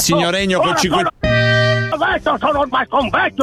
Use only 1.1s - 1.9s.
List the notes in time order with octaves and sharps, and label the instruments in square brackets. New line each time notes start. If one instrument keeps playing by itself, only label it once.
[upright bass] A#2 [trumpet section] G4 [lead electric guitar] D#5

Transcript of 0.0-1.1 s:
signoregno, con Ora 50.